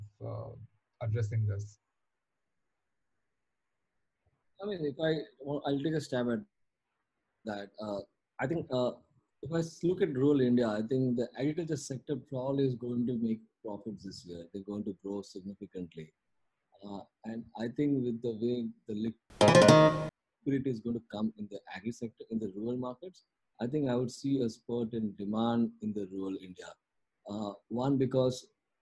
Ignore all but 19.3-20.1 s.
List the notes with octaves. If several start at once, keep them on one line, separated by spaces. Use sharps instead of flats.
G#2
E3
F3
G#2
D#3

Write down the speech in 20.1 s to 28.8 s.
liquidity is going to come in the agri sector, in the rural markets, I think I would see a spurt in demand in the rural India. Uh, one, because